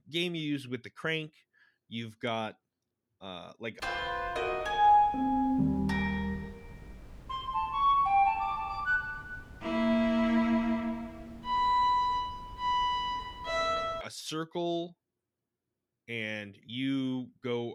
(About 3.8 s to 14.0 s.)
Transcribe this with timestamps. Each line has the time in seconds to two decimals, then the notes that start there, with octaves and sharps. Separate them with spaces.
3.82 F4 B4 C5
4.35 F#4 A#4 D#5
4.65 G#5
5.14 C4
5.58 D#2 G3
5.89 A#4
7.29 C6
7.53 A5
7.71 C#6
8.05 G5
8.25 A5
8.39 D6
8.55 A5
8.67 D6
8.85 F#6
9.61 A#3 E4
11.45 B5
12.58 B5
13.46 E5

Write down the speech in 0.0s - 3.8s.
game you use with the crank. You've got uh, like